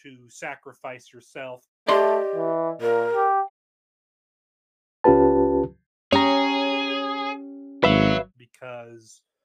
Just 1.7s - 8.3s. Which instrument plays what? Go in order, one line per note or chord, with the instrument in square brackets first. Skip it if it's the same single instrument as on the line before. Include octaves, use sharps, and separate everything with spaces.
[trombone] A3 [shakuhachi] G4 [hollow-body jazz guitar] D5 D#5 C6
[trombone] E3
[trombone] A#2 [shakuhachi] A#4
[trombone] G4
[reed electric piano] C#2 C#4 F4 G4 B4 A5
[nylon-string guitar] C#4 G4 [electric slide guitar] G#4 [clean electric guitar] C#5 A#5
[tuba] G#1 [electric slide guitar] F#3 [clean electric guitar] B4 E5 F5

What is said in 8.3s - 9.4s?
because,